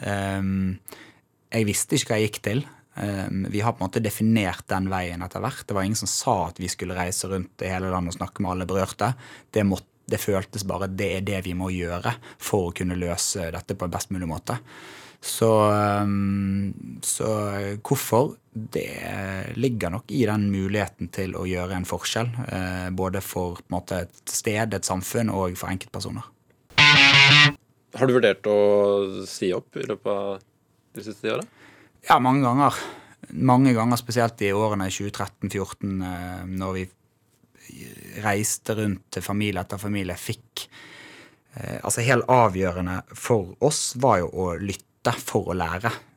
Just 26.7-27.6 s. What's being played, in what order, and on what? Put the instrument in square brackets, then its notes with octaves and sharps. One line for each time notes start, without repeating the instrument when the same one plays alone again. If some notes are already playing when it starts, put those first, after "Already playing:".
[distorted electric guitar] D3
C#3
C#3
D3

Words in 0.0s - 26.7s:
Um, jeg visste ikke hva jeg gikk til. Um, vi har på en måte definert den veien etter hvert. Det var ingen som sa at vi skulle reise rundt i hele landet og snakke med alle berørte. Det, måtte, det føltes bare at det er det vi må gjøre for å kunne løse dette på en best mulig måte. Så, um, så hvorfor? Det ligger nok i den muligheten til å gjøre en forskjell. Uh, både for måte, et sted, et samfunn, og for enkeltpersoner.